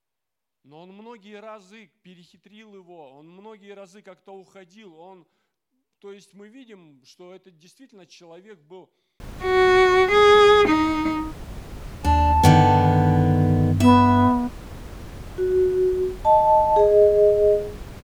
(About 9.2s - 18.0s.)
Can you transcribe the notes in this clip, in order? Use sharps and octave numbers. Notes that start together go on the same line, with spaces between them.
F#4
G#4
D#4
D#2 D4 A5
G2 D3 D#3 B3
B3 E5
F#4
D#5 A5
G#4 D#5